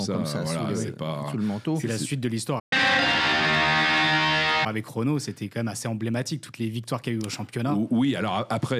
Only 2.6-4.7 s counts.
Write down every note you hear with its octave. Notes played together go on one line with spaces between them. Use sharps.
C4 C#4
D#3 F5